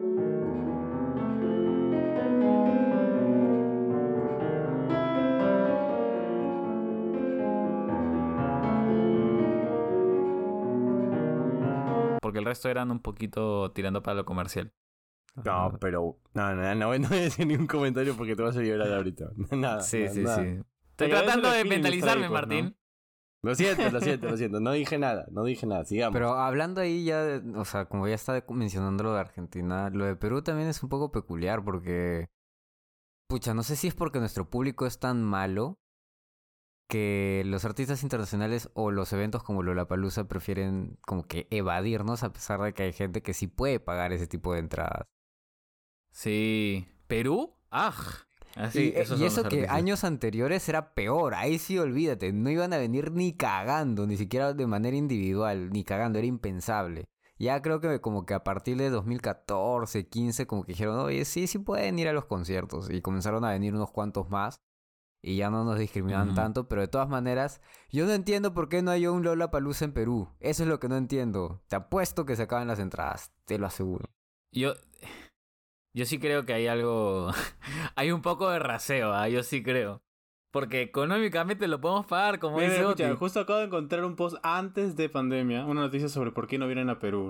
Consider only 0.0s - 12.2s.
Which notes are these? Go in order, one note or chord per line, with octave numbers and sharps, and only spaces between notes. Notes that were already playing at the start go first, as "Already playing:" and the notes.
Already playing: F#3 A3
D#3
E2
E3
C3
A3
F3
C3
D#4
B3
G#3
C4
G3
B2
A#3
F#3
D3
C2
D#3
C3
E4
C4
G3
C#4
A#3
F3
C#4
A3
F3
C4
G#3
E3
E2
E3
C#3
A3
F3
A#2
D#4
A#3
F#3
C#4
G#3
B2
G3
D#3
C3
C#3
A#3